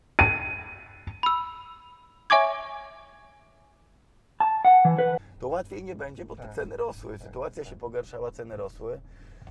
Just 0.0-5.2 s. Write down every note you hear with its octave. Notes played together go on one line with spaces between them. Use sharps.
D#7
B5 E6
C#5 E5 G#5 C#6 D6 G#6
A5
F#5
E3
B4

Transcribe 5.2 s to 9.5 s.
to łatwiej nie będzie, bo te Tak. ceny rosły, sytuacja się pogarszała, ceny rosły.